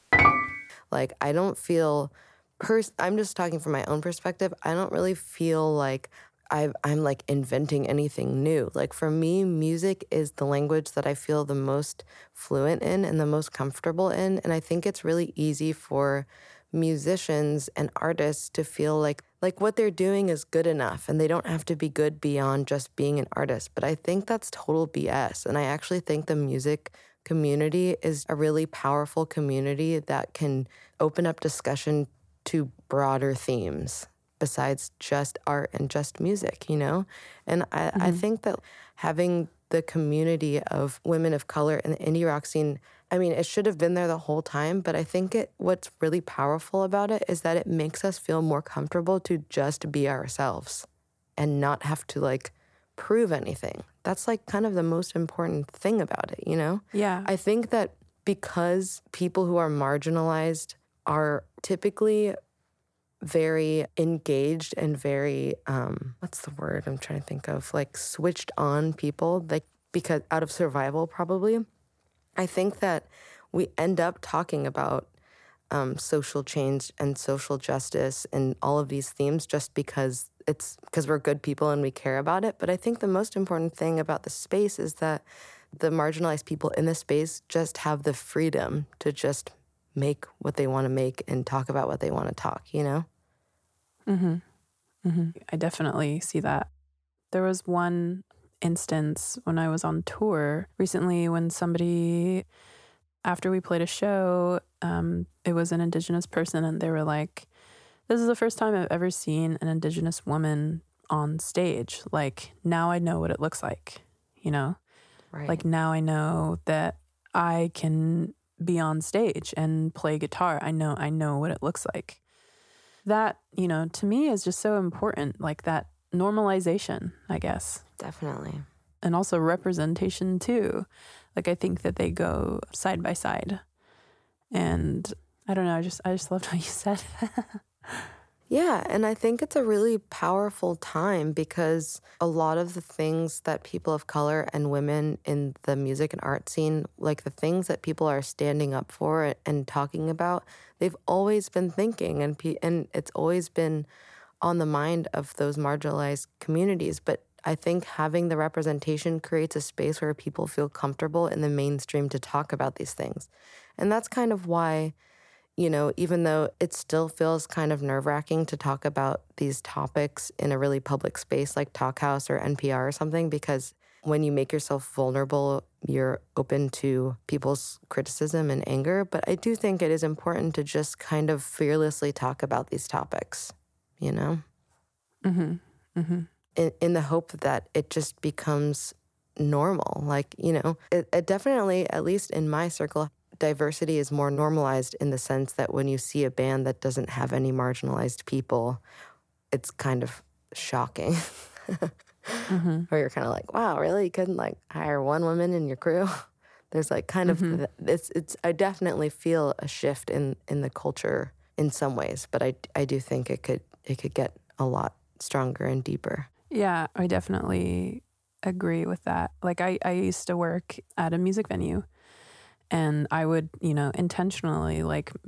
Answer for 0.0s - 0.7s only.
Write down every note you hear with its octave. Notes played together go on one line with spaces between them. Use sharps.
B6
C#7
D6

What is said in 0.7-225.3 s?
like I don't feel. Pers- I'm just talking from my own perspective. I don't really feel like I, I'm like inventing anything new. Like for me, music is the language that I feel the most fluent in and the most comfortable in. And I think it's really easy for musicians and artists to feel like like what they're doing is good enough and they don't have to be good beyond just being an artist. But I think that's total BS. And I actually think the music community is a really powerful community that can open up discussion to broader themes besides just art and just music, you know? And I, I mm-hmm. think that having the community of women of color in the indie rock scene, I mean, it should have been there the whole time, but I think it what's really powerful about it is that it makes us feel more comfortable to just be ourselves and not have to like prove anything. That's like kind of the most important thing about it, you know? Yeah. I think that because people who are marginalized are typically very engaged and very um what's the word I'm trying to think of like switched on people like because out of survival probably I think that we end up talking about um, social change and social justice and all of these themes just because it's because we're good people and we care about it. But I think the most important thing about the space is that the marginalized people in the space just have the freedom to just make what they want to make and talk about what they want to talk, you know? I definitely see that. There was one instance when I was on tour recently when somebody, after we played a show, um, it was an Indigenous person, and they were like, This is the first time I've ever seen an Indigenous woman on stage. Like, now I know what it looks like, you know? Right. Like, now I know that I can be on stage and play guitar. I know, I know what it looks like. That, you know, to me is just so important, like that normalization, I guess definitely. and also representation too. Like I think that they go side by side. And I don't know, I just I just loved what you said. Yeah, and I think it's a really powerful time because a lot of the things that people of color and women in the music and art scene, like the things that people are standing up for and talking about, they've always been thinking and pe- and it's always been on the mind of those marginalized communities, but I think having the representation creates a space where people feel comfortable in the mainstream to talk about these things. And that's kind of why you know, even though it still feels kind of nerve wracking to talk about these topics in a really public space like Talkhouse or NPR or something, because when you make yourself vulnerable, you're open to people's criticism and anger. But I do think it is important to just kind of fearlessly talk about these topics, you know? Mm-hmm. Mm-hmm. In, in the hope that it just becomes normal. Like, you know, it, it definitely, at least in my circle, diversity is more normalized in the sense that when you see a band that doesn't have any marginalized people, it's kind of shocking. Mm-hmm. Or you're kind of like, wow, really? You couldn't like hire one woman in your crew? There's like kind of mm-hmm. th- it's it's I definitely feel a shift in in the culture in some ways, but I I do think it could it could get a lot stronger and deeper. yeah, I definitely agree with that. Like I, I used to work at a music venue and I would, you know, intentionally like,